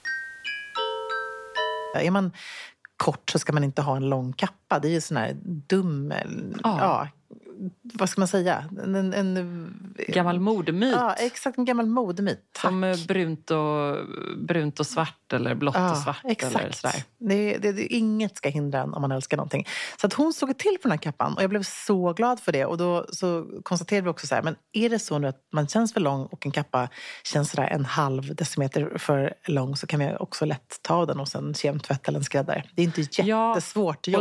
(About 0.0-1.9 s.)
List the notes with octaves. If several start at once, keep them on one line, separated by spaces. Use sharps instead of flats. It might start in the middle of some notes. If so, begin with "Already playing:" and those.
G6 A#6
G#6 D7 D#7 F#7
A4 C5 A#5 E6
E6 G6
A4 D#5 B5 A6